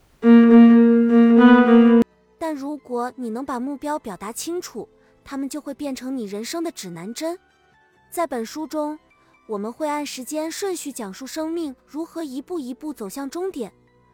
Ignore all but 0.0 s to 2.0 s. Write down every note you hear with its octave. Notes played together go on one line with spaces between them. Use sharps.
A#3
A#3
A#3
B3
A#3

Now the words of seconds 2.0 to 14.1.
但如果你能把目标表达清楚，他们就会变成你人生的指南针。在本书中，我们会按时间顺序讲述生命如何一步一步走向终点，